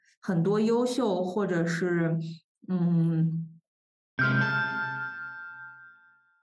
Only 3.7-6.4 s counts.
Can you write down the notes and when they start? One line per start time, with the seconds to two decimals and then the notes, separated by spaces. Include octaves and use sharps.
4.19 C3 G#3 F6 G6
4.41 A5